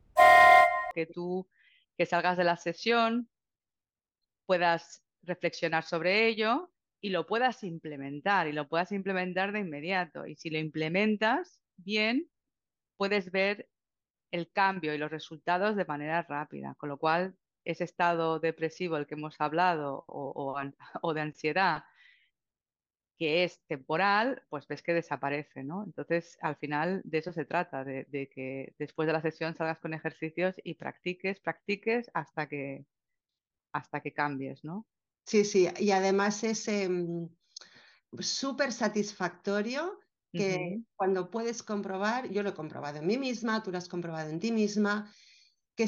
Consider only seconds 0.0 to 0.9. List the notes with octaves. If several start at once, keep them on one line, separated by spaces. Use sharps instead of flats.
D#5 F5 F#5 C6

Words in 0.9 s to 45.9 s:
que tú, que salgas de la sesión, puedas reflexionar sobre ello y lo puedas implementar y lo puedas implementar de inmediato. Y si lo implementas bien, puedes ver el cambio y los resultados de manera rápida, con lo cual ese estado depresivo del que hemos hablado o, de ansiedad que es temporal, pues ves que desaparece, ¿no? Entonces, al final de eso se trata, de, que después de la sesión salgas con ejercicios y practiques, practiques hasta que, hasta que cambies, ¿no? Sí, sí, y además es em, súper satisfactorio que cuando puedes comprobar, yo lo he comprobado en mí misma, tú lo has comprobado en ti misma, que